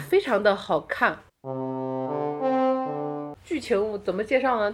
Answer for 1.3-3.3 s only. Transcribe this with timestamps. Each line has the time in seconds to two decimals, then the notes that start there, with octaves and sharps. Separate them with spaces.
1.45 C3
2.08 D3
2.41 C4
2.86 D3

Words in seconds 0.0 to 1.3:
非常的好看。